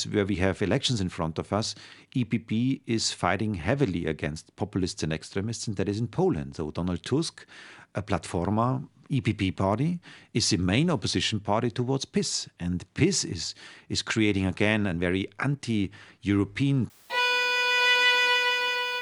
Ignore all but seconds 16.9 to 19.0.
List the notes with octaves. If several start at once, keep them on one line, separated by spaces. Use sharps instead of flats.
B4